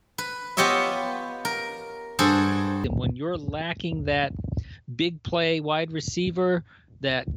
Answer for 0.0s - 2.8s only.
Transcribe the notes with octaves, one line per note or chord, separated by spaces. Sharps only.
B4
B3 F4 G4 C#5 D#5 E5
A#4
G2 F#4 G#4 A4 C5